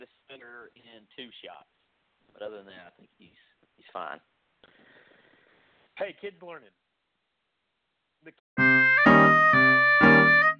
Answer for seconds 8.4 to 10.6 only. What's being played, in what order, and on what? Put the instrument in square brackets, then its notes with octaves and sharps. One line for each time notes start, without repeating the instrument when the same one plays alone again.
[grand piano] C3 [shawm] C5
[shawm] D5
[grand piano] D#3 G3 A#3 C#4 [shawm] D#5
[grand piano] C3 [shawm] D5
[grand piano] D#3 G3 A#3 C#4
[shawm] D#5